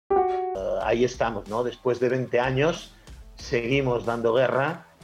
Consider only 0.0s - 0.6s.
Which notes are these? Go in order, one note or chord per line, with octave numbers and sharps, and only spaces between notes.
G4
F#4